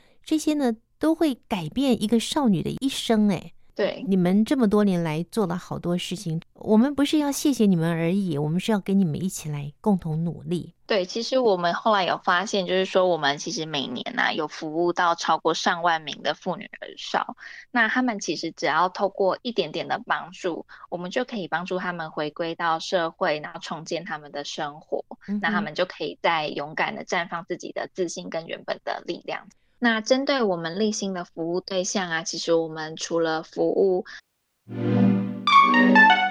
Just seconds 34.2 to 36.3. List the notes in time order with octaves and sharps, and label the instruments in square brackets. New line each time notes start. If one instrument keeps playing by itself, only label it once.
[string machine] A#2 G3 B3 D4 F4
[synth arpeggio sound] D6
[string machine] G3 B3 D#4 G#4 C#5 [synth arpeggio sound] C#6
[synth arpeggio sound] A#5
A5
F#5